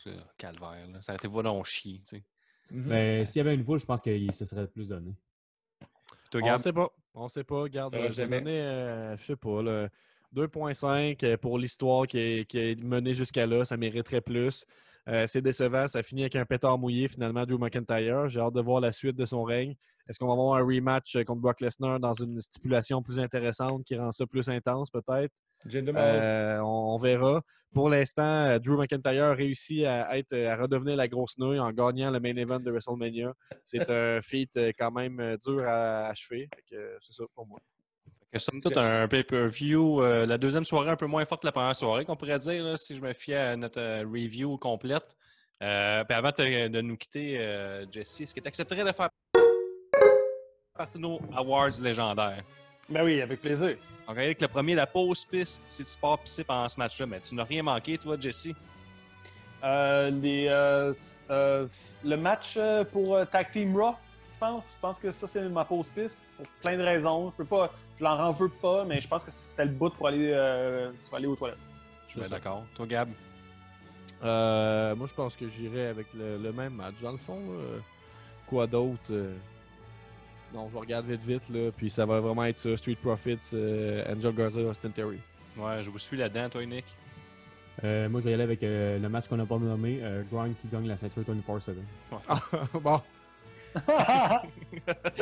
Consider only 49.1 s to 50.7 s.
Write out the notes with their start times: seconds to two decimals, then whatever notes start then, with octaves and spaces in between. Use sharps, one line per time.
49.35 F#4 A#4
49.94 C#5
50.01 G#4 C5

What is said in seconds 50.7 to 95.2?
partie de nos awards légendaires? Ben oui, avec plaisir. On va avec le premier, la pause piste. Si tu pars pisser pendant ce match-là, mais tu n'as rien manqué, toi, Jesse? Les, le match pour Tag Team Raw, pense. Je pense que ça, c'est ma pause piste. Pour plein de raisons. Je peux pas, je l'en en veux pas, mais je pense que c'était le bout pour aller, euh, pour aller aux toilettes. Je suis d'accord. Toi, Gab? Euh, moi, je pense que j'irai avec le, le même match. Dans le fond, euh, quoi d'autre euh, Non, je regarde vite, vite, là. Puis ça va vraiment être ça Street Profits, euh, Angel Garza, Austin Theory. Ouais, je vous suis là-dedans, toi, Nick. Euh, moi, je vais y aller avec euh, le match qu'on n'a pas nommé, euh, Grind qui gagne la ceinture 24-7. bon,